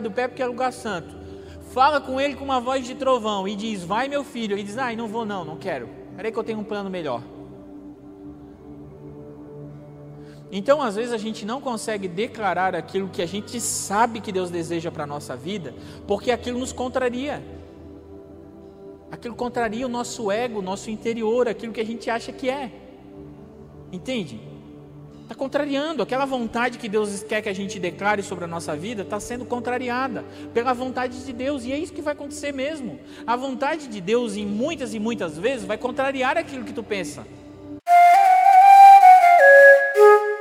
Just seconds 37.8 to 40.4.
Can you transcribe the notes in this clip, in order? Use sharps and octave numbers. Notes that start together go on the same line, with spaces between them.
F5
G5
F#5
G5
F#5
G5
F#5
F5
C#5
G#4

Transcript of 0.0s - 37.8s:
do pé porque é lugar santo. Fala com ele com uma voz de trovão e diz: Vai, meu filho. Ele diz: Ai, não vou, não, não quero. Peraí que eu tenho um plano melhor. Então, às vezes, a gente não consegue declarar aquilo que a gente sabe que Deus deseja para a nossa vida, porque aquilo nos contraria. Aquilo contraria o nosso ego, o nosso interior, aquilo que a gente acha que é. Entende? Está contrariando. Aquela vontade que Deus quer que a gente declare sobre a nossa vida está sendo contrariada pela vontade de Deus. E é isso que vai acontecer mesmo. A vontade de Deus, em muitas e muitas vezes, vai contrariar aquilo que tu pensa.